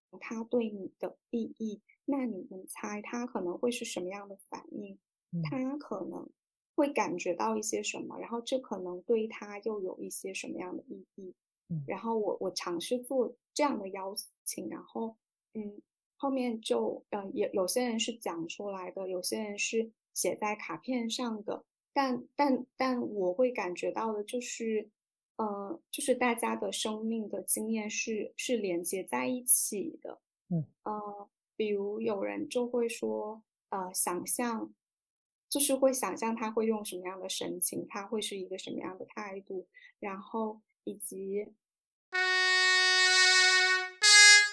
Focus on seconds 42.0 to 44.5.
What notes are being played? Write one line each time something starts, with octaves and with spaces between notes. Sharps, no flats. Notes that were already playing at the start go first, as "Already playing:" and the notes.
F#4
G#4